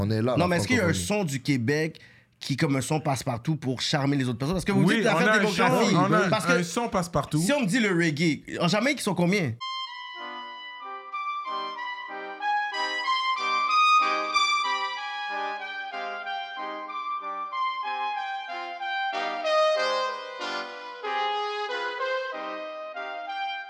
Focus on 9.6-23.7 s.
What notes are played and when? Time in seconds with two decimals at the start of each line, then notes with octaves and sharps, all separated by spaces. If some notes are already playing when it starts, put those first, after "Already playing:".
Already playing: C6
9.84 B5
10.16 B3 D4 F4
10.79 C4 G4 D6
11.12 D6
11.44 G3 B3 D#4 C6
11.76 B5
12.07 G3 C4 D#4 G4 G5
12.40 G#5
12.72 C4 D#4 G4 B5
13.04 C6
13.36 G3 B3 D#4 G4 D6
13.68 D#6
14.00 G#3 C4 D#4 G4 D6
14.32 D6
14.64 C4 G4 B5
14.96 G#5
15.28 G#3 D4 G4
15.60 G5
15.91 G#3 C4 G4 F5
16.24 G5
16.56 G#3 C4 D#4 G4 C6
16.87 D6
17.19 G3 D4 G4 D6
17.52 C6
17.83 C4 G4 G#5
18.15 G5
18.47 C4 F4 F5
18.80 G5
19.11 G3 B3 D#4 G4 F5
19.43 D#5
19.75 G#3 D4 G4 C5
20.08 B4
20.39 G3 B3 D4 F4
21.03 C4 G4 G#4
21.68 C4 F4 B4
21.99 C5
22.31 G3 C4 D#4 G4 D#5
22.95 C4 D#4 G4 F5
23.28 G5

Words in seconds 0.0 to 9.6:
On est là. Non, mais est-ce qu'il y a un son du Québec qui, comme un son passe-partout pour charmer les autres personnes? Parce que vous Oui, dites l'affaire un, démographie. on a Parce un que son passe-partout. si on me dit le reggae, en Jamaïque, ils sont combien?